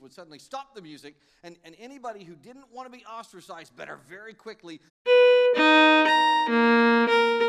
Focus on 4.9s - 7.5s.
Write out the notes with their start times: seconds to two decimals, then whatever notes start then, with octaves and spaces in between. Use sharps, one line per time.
5.06 B4
5.55 D#4
6.07 A#5
6.49 A#3
7.09 A#4